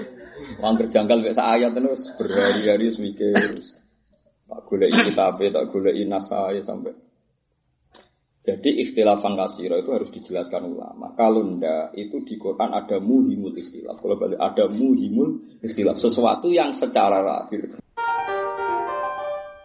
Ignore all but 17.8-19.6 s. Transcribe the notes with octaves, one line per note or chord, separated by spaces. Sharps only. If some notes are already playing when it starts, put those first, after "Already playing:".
A#4 A#5
G5
G5
G4 D5
A#4
G4 A#4
F4
G4
C5 D5
G5
D5 G5